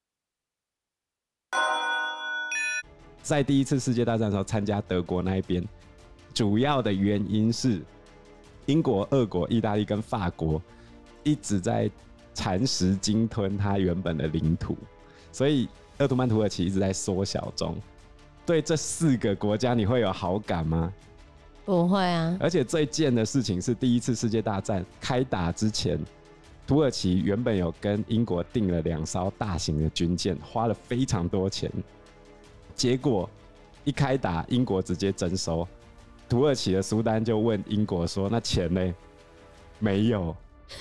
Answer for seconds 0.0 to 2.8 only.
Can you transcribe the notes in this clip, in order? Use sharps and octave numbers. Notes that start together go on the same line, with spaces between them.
B3 C4 D#4 F#6
A6 D#7